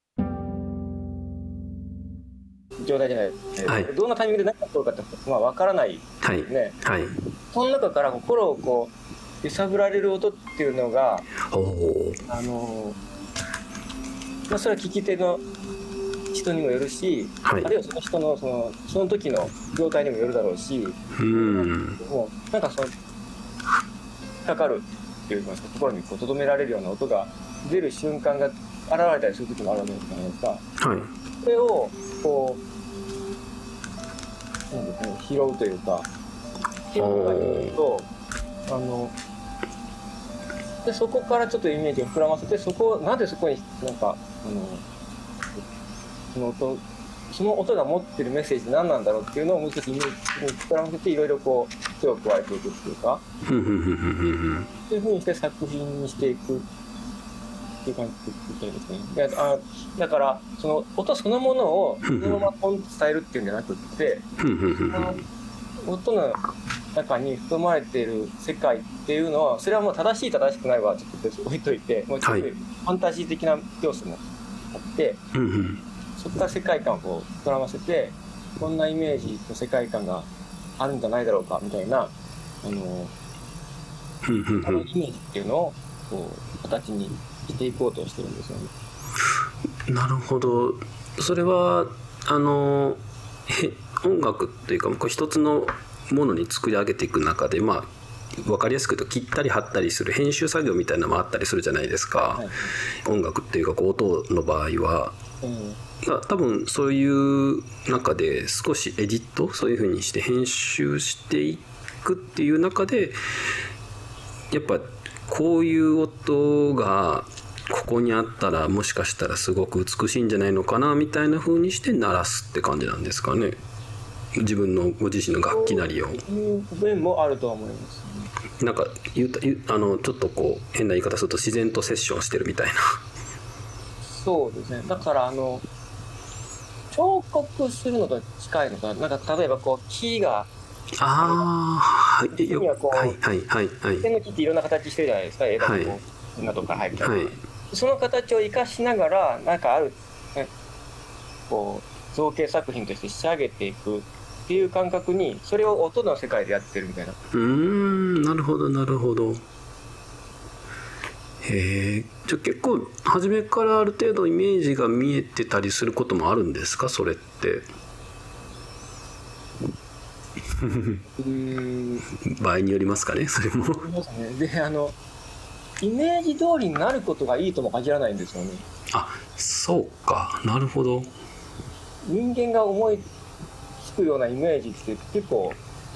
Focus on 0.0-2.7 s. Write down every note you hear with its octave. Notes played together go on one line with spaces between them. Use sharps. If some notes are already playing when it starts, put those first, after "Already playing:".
C2 F2 G3 B3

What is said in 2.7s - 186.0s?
状態じゃない。ですか、はい。どんなタイミングで何が起こるかってまあ分からない。はい。ね。はい。その中から心をこう揺さぶられる音っていうのがあのまあ、それは聞き手の人にもよるし、はい。あるいはその人のそのその時の状態にもよるだろうしうん。もうなんかそのかかるっていうか心にこう留められるような音が出る瞬間が現れたりする時もあるわけじゃないですか。はい。それをこうなんでね拾うというかっていうとあのでそこからちょっとイメージを膨らませてそこをなぜそこになんかあのその音その音が持ってるメッセージ何なんだろうっていうのをもう少しイメージに膨らませていろいろこう手を加えていくっていうか。そういうふうにして作品にしていくっていう感じですかね。いやあだからその音そのものをそのままポンと伝えるっていうんじゃなくって音の中に含まれている世界っていうのはそれはもう正しい正しくないはちょっと置いといてもうちょっとはいファンタジー的な要素もあってふんふんそこから世界観をこう膨らませてこんなイメージの世界観があるんじゃないだろうかみたいなあのふんふんふん。そのイメージっていうのをこう形にしていこうとしてるんですよね。なるほど。それはあのへ音楽というかこう一つのものに作り上げていく中でまあ分かりやすく言うと切ったり貼ったりする編集作業みたいなのもあったりするじゃないですか、はい音楽っていうかこう音の場合は。うん。が多分そういう中で少しエディットそういう風にして編集していくっていう中でやっぱこういう音がここにあったらもしかしたらすごく美しいんじゃないのかなみたいな風にして鳴らすって感じなんですかね自分のご自身の楽器なりを面もあるとは思います、ね。なんか言うたあのちょっとこう変な言い方すると自然とセッションしてるみたいなそうですね。だからあの彫刻するのと近いのかな。なんか例えばこう木がああはいよ木にはこうはいはいはいはい手の木っていろんな形してるじゃないですか。枝はいとか入るから、はいその形を生かしながらなんかある、ね、こう造形作品として仕上げていくっていう感覚にそれを音の世界でやってるみたいな。うーんなるほどなるほど。へえじゃあ結構初めからある程度イメージが見えてたりすることもあるんですか？それって。うーん。場合によりますかねそれも。ね。であのイメージ通りになることがいいとも限らないんですよね。あそうか。なるほど。人間が思いつくようなイメージって結構